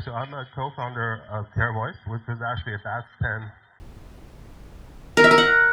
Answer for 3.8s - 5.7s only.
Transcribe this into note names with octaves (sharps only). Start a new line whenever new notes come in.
A#4
E5
A#4
F#5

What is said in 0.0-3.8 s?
So I'm a co-founder of CareVoice, which is actually a Fast 10